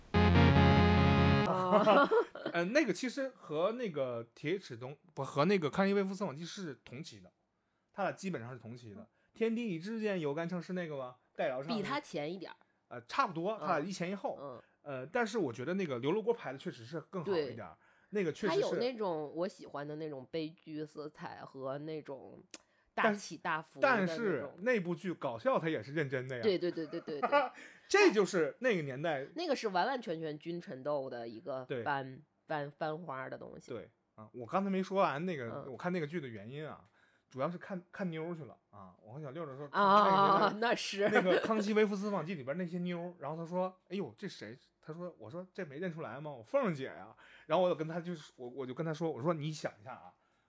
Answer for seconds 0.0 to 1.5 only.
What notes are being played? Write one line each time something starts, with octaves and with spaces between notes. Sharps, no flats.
F2 G#3
C#3 A#3
F2 G#3
F2
C#3
F2